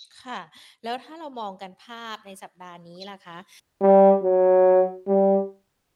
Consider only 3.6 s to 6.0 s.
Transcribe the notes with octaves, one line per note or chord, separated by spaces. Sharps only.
G3
F#3
G3